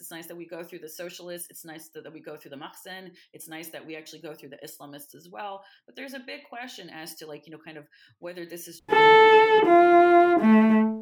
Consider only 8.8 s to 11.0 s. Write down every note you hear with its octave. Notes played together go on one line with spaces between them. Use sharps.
A4
F4
A3